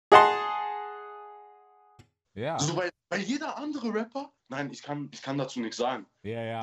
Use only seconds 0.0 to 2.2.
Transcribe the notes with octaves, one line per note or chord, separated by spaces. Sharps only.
G#4 D#5 F#5 A5 C6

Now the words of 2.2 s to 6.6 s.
ja, So, weil, weil jeder andere Rapper, nein, ich kann, ich kann dazu nichts sagen. ja, ja.